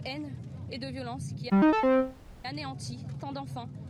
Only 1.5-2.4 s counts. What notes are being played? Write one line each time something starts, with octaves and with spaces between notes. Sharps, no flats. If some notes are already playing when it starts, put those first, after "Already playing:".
G3
D#4
A4
C4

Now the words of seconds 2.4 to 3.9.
anéantit tant d'enfants